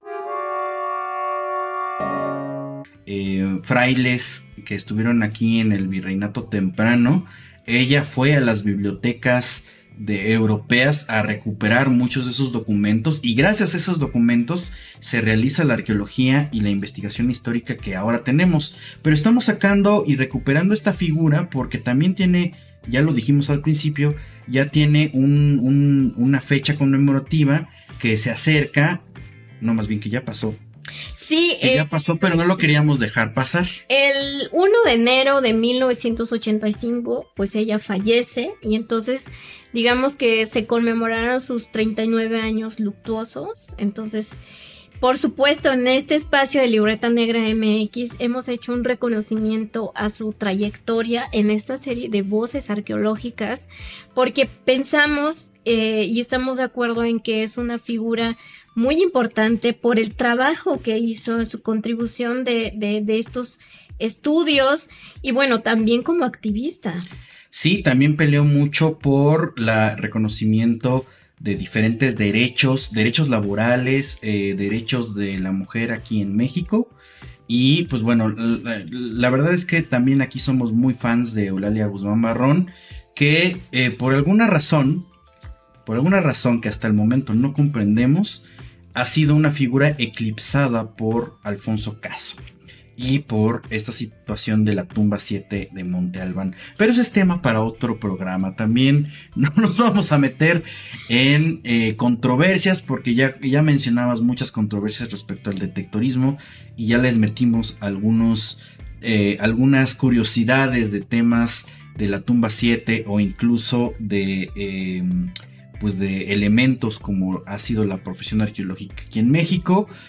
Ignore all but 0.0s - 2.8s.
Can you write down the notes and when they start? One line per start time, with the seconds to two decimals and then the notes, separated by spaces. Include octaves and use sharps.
0.03 F4 G4 G#4
0.26 F#4 D5 F5
2.00 C#3 D#5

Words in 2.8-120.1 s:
eh, frailes que estuvieron aquí en el virreinato temprano. Ella fue a las bibliotecas de europeas a recuperar muchos de esos documentos y gracias a esos documentos se realiza la arqueología y la investigación histórica que ahora tenemos. Pero estamos sacando y recuperando esta figura porque también tiene ya lo dijimos al principio, ya tiene una fecha conmemorativa que se acerca, no más bien que ya pasó. Sí, que ya eh, pasó, pero no lo queríamos dejar pasar. El 1 de enero de 1985, pues ella fallece y entonces digamos que se conmemoraron sus 39 años luctuosos, entonces por supuesto, en este espacio de Libreta Negra MX hemos hecho un reconocimiento a su trayectoria en esta serie de voces arqueológicas, porque pensamos eh, y estamos de acuerdo en que es una figura muy importante por el trabajo que hizo, su contribución de, de estos estudios y bueno, también como activista. Sí, también peleó mucho por el reconocimiento de diferentes derechos, derechos laborales, eh, derechos de la mujer aquí en México. Y pues bueno, la, verdad es que también aquí somos muy fans de Eulalia Guzmán Barrón, que eh, por alguna razón, por alguna razón que hasta el momento no comprendemos, ha sido una figura eclipsada por Alfonso Caso y por esta situación de la tumba 7 de Monte Albán. Pero ese es tema para otro programa. También no nos vamos a meter en eh, controversias porque ya, ya mencionabas muchas controversias respecto al detectorismo y ya les metimos algunos, eh, algunas curiosidades de temas de la tumba 7 o incluso de... Em, pues de elementos como ha sido la profesión arqueológica aquí en México,